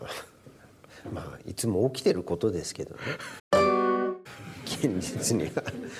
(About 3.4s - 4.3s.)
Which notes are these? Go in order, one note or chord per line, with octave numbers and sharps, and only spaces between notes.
G3 G#3 B3 F#4 D5